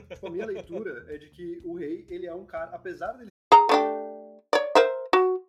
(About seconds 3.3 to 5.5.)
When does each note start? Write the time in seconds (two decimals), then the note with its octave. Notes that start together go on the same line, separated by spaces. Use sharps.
3.52 G#4 A#5
3.69 A3 D4 G4
4.53 C#5 D5
4.75 A#4 C5 E5
5.13 F#4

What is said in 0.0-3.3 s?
Tipo, a minha leitura é de que o rei, ele é um cara, apesar dele